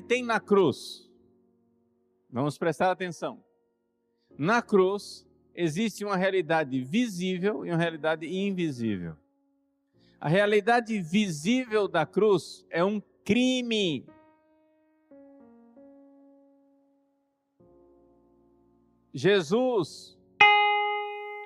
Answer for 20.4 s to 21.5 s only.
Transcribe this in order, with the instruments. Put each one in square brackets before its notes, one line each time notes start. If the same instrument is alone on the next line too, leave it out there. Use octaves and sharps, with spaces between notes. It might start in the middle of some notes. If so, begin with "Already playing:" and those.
[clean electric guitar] G#4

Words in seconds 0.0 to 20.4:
tem na cruz? Vamos prestar atenção. Na cruz, existe uma realidade visível e uma realidade invisível. A realidade visível da cruz é um crime. Jesus